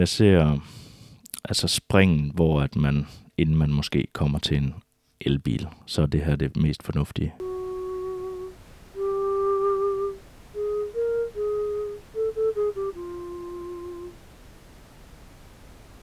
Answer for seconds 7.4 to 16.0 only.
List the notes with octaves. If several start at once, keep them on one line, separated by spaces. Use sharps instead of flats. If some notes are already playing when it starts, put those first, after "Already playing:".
Already playing: F#4
G4
G#4
A#4
G#4
A4
A4
G#4
G4
F4